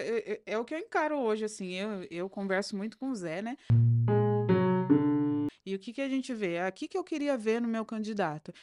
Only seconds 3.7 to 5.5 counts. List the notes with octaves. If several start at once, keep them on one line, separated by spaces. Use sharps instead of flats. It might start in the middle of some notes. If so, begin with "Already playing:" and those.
Already playing: A#2
G#3
C3 F#3
D3
A#2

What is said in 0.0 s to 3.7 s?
É, é- é o que eu encaro hoje, assim. Eu, eu converso muito com o Zé, né?